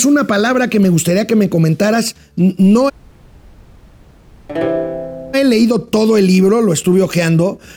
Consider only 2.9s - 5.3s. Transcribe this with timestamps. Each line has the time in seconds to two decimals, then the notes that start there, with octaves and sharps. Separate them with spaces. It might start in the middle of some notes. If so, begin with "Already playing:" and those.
4.49 D3
4.55 E3
4.61 C3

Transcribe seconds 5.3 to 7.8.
he leído todo el libro, lo estuve ojeando,